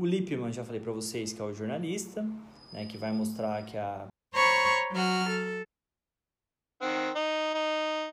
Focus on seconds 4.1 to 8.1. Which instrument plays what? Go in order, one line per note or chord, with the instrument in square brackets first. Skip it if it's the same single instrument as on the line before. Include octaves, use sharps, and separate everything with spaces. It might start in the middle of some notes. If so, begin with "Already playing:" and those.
[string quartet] C5 C#5 A#5 B5 C#6
F#3 F#4 F6
A4
[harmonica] D#3 C4 F#5
D#4
D#4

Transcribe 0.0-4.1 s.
Lippmann, já falei para vocês que é o jornalista, né, que vai mostrar que a,